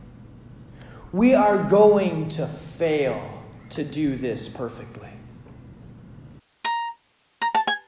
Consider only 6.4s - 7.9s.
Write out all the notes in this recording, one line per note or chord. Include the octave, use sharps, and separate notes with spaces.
A#5
A#5
A5
G#5